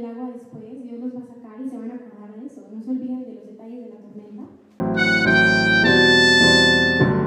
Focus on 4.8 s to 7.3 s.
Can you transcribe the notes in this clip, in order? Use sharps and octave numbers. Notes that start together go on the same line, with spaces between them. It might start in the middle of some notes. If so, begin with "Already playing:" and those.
Already playing: A1 A2 F#3 C4 E4
F#5
A1 A2 F#3 C4 E4 G5
E2 B2 G3 C4 F#4 A5
E2 B2 G3 C4 F#4
G1 G2 D3 F#3 A3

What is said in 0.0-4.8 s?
el agua después, Dios los va a sacar y se van a acordar de eso. No se olviden de los detalles de la tormenta.